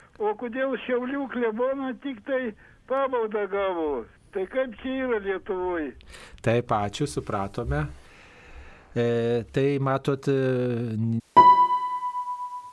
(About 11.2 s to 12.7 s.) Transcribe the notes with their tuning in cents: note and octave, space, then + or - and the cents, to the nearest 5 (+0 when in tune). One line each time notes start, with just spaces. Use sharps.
B5 +0